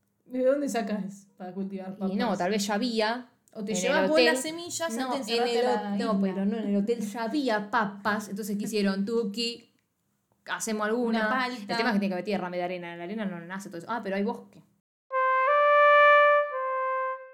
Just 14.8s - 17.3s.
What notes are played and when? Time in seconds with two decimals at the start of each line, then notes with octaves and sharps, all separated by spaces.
15.13 C5
15.48 D5
16.53 C5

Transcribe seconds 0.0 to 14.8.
¿De dónde sacas para cultivar papas? Y no, tal vez ya había. O te llevas vos las semillas no, antes de en el la no, isla. pero no, en el hotel ya había papas, entonces quisieron tuki, hacemos alguna. Una palta. El tema es que tiene que haber tierra, media arena, en la arena no nace todo eso. Ah, pero hay bosque,